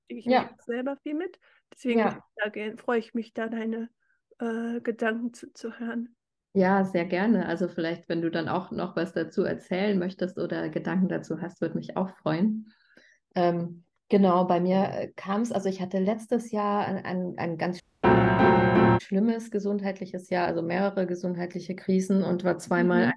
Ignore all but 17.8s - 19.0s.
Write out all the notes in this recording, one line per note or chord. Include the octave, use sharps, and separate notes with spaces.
C2 A#2 F#3 A3 C4
C2 A#2 F#3 A3 C4
A#2 F#3 A3 C4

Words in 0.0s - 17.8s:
Ich Ja, auch selber viel mit. Deswegen ja, freue ich mich da, deine äh, Gedanken zuzuhören. ja, sehr gerne. Also vielleicht, wenn du dann auch noch was dazu erzählen möchtest oder Gedanken dazu hast, würde mich auch freuen. Ähm, genau, bei mir kam es, also ich hatte letztes Jahr ein, ein, ein ganz